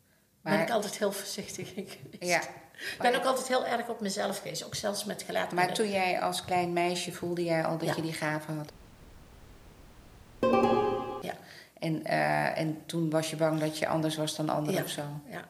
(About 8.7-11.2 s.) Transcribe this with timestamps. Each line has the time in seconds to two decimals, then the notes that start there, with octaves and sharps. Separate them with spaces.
10.43 C5
10.53 G4
10.63 G#4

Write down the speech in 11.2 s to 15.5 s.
Ja. En, eh, en toen was je bang dat je anders was dan anderen ja. of zo. Ja.